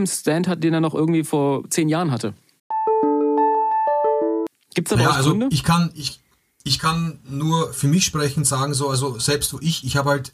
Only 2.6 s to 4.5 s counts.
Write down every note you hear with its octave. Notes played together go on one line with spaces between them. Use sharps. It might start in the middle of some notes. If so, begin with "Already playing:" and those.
A5
A4
D4
A4
A5
A5
A5
D5
A4
E4